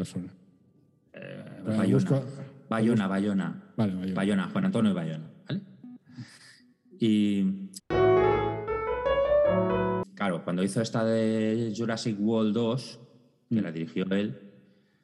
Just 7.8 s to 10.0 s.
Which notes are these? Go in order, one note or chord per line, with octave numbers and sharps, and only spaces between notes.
A2 E3 F#4
G#4
A4
G#4
A4
B4
C#5
D5
A2 F#3 C#5
B4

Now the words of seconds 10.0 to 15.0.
claro, cuando hizo esta de Jurassic World 2, que Mm. la dirigió él,